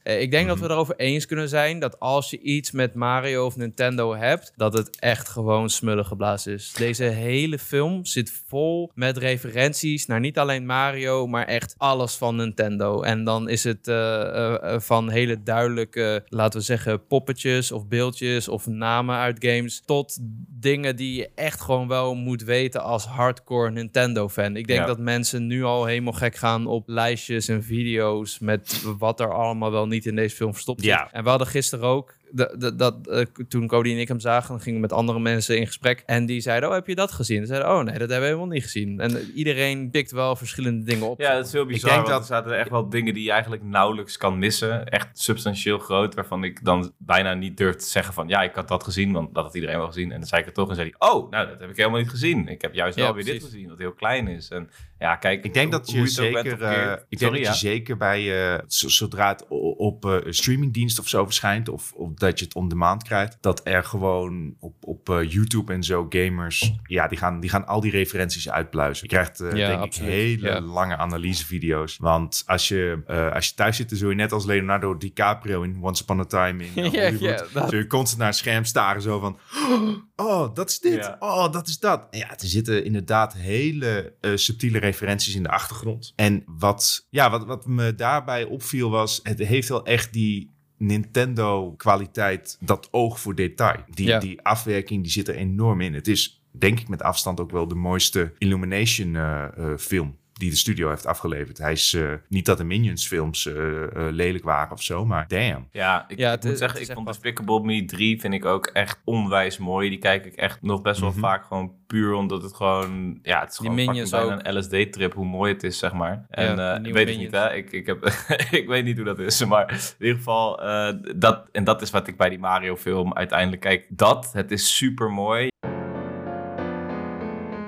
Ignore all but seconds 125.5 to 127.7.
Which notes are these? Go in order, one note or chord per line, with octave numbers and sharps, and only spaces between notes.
F#2 C#3 F3 A3 C#4
B3 D4
C#4 F4
F2 F3 B3 D4
G#3 B3
A3
G#3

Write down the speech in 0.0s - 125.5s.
Uh, ik denk dat we erover eens kunnen zijn dat als je iets met Mario of Nintendo hebt, dat het echt gewoon smullig geblazen is. Deze hele film zit vol met referenties naar niet alleen Mario, maar echt alles van Nintendo. En dan is het uh, uh, van hele duidelijke, laten we zeggen, poppetjes of beeldjes of namen uit games, tot dingen die je echt gewoon wel moet weten als hardcore Nintendo-fan. Ik denk ja. dat mensen nu al helemaal gek gaan op lijstjes en video's met wat er allemaal wel niet in deze film verstopt zit. Ja. En we hadden gisteren ook dat, dat, uh, toen Cody en ik hem zagen, dan gingen we met andere mensen in gesprek. En die zeiden, oh, heb je dat gezien? Ze zeiden, oh nee, dat hebben we helemaal niet gezien. En iedereen pikt wel verschillende dingen op. Ja, dat is heel bizar. Ik denk dat er zaten echt wel dingen die je eigenlijk nauwelijks kan missen. Echt substantieel groot, waarvan ik dan bijna niet durf te zeggen van, ja, ik had dat gezien, want dat had iedereen wel gezien. En dan zei ik het toch en zei hij, oh, nou, dat heb ik helemaal niet gezien. Ik heb juist wel weer dit gezien, wat heel klein is. En ja, kijk, ik denk dat je, zeker, uh, ik denk dat je zeker bij, uh, zodra het op uh, streamingdienst of zo verschijnt, of, of dat je het on demand krijgt, dat er gewoon op, op eh, YouTube en zo gamers, ja, die gaan, die gaan al die referenties uitpluizen. Je krijgt, eh, Ja, denk absoluut. ik, hele Ja. lange analysevideo's. Want als je, eh, als je thuis zit, dan zul je net als Leonardo DiCaprio in Once Upon a Time in Hollywood, dat- zul je constant naar het scherm staren zo van, oh, dat is dit. Oh, dat is dat. En ja, er zitten inderdaad hele subtiele referenties in de achtergrond. En wat, ja, wat, wat me daarbij opviel was, het heeft wel echt die Nintendo-kwaliteit, dat oog voor detail. Die, Ja. die afwerking, die zit er enorm in. Het is, denk ik, met afstand ook wel de mooiste Illumination-film. Die de studio heeft afgeleverd. Hij is eh, niet dat de Minions films eh, eh, lelijk waren of zo, maar damn. Ja, ik, Ja, ik het moet is- zeggen, het ik vond Despicable Me 3 vind ik ook echt onwijs mooi. Die kijk ik echt nog best wel Mhm. vaak gewoon puur omdat het gewoon... Ja, het is gewoon Minions fucking bijna een LSD-trip hoe mooi het is, zeg maar. En eh nieuwe weet ik Minions. niet, hè. Ik, ik, heb, ik weet niet hoe dat is, maar in ieder geval... eh, dat, en dat is wat ik bij die Mario-film uiteindelijk kijk. Dat, het is super mooi.